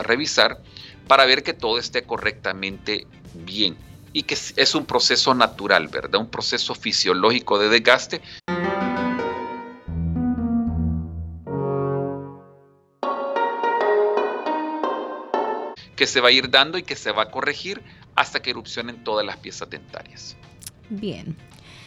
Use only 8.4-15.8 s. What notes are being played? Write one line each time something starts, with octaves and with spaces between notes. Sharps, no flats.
F3
G3
B3
B3
A#4
E2
B3
A#3
E2
F#2 C#3 A#4
C#4
A#4
A#4
G#3
B4
D#4
C5
A4